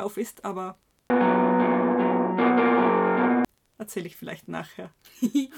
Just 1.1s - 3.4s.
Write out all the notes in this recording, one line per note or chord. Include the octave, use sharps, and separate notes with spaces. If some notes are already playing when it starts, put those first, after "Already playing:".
Already playing: A#2 B3
F#3
A#2
F#3
B2 A#3
A#3
F#3
B2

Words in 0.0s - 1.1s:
auf ist, aber